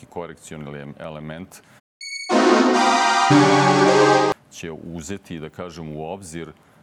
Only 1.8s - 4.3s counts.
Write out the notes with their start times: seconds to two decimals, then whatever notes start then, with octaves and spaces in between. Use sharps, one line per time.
2.01 C#7
2.29 A3 B3 C4 D#4 F4 F#4
2.73 F5 G5 A#5 B5 D6 D#6
3.30 C#3 F#3 D4 G4 G#5 C#6
3.85 D#4 G4 G#4 C5